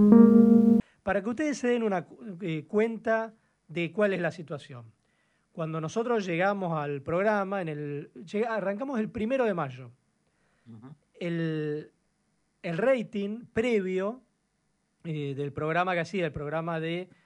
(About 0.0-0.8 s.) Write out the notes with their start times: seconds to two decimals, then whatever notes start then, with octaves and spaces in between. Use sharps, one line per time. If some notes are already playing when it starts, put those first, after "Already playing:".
Already playing: G#3
0.12 A#3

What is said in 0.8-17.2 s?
para que ustedes se den una eh, cuenta de cuál es la situación cuando nosotros llegamos al programa, en el, arrancamos el primero de mayo. el, rating previo eh, del programa que hacía, el programa de